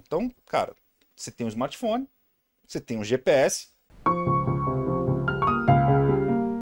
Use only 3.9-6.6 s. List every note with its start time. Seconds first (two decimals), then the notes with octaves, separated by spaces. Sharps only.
4.06 F3 C#6
4.26 C#2
4.47 C#2
4.67 C3
4.87 F3
5.07 C#2
5.28 G3 F6
5.42 C#6
5.47 A#3 D#6
5.68 C#2 F5
5.88 C#3
6.08 G3
6.28 A#3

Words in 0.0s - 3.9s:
Então, cara, você tem um smartphone, você tem um GPS,